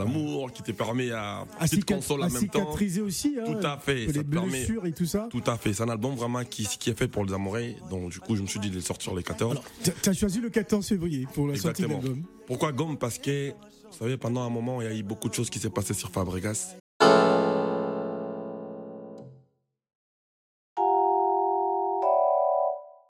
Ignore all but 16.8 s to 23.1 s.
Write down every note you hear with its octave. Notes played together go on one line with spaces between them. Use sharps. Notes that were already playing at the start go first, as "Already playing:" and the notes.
C#2 A2 E3 F3 A4
F4 G4 F5 F#5 G#5 A#5
C#5 D5 E5 F#5 G5 B5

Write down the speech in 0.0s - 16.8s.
d'amour, qui te permet à, À, qui te cica- console en à même temps. cicatriser aussi. Hein, Tout à fait, ça les te permet- blessures et tout ça. Tout à fait. C'est un album vraiment qui, qui est fait pour les amoureux. Donc, du coup, je me suis dit de le sortir les 14. Alors, t'as- t'as choisi le 14 février pour la sortie de Exactement. l'album. Pourquoi Gomme? Parce que, vous savez, pendant un moment, il y a eu beaucoup de choses qui s'est passé sur Fabregas.